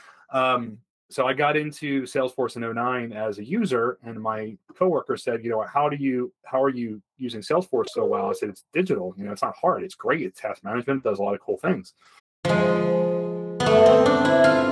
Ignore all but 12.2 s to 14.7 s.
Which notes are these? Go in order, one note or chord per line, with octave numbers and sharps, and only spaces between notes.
F3 G#3
B3
A3
C4
D4
E4
F4